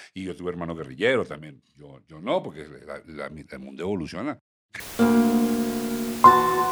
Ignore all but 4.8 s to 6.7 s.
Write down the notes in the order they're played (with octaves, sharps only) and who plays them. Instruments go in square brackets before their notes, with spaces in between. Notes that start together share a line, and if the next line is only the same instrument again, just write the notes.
[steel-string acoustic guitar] D2 A#3
[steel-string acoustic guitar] E3 F#4 A5 [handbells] C6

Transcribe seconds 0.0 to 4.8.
Y yo tuve hermano guerrillero también. Yo, yo no, porque la- la- el mundo evoluciona.